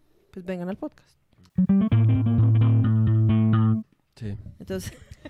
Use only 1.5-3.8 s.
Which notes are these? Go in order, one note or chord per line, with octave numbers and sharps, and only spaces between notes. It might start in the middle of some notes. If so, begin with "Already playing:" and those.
F#3
G3
A3
A2 A#3
C4
A2
A#3
A2 C4
A#3
A2 C4
A2
A2
A2 A3
A2